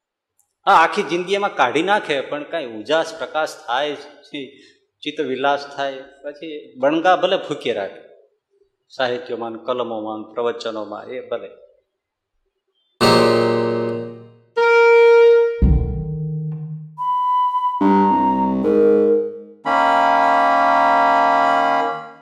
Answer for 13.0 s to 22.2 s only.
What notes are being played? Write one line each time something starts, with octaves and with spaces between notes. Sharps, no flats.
A#2 F#3 G#3 G4 C5
A#4
D3 D#3
B5
G2 A#5
C2
G#2 A#4
D#3 A#3 C#4 B5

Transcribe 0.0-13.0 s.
હા આખી જિંદગી એમાં કાઢી નાખે, પણ કાંઈ ઉજાસ પ્રકાશ થાય ચિત્ત વિલાસ થાય, પછી બણગા ભલે ફૂકી રાખે, સાહિત્યમાં કલમોમાં પ્રવચનોમાં, એ ભલે.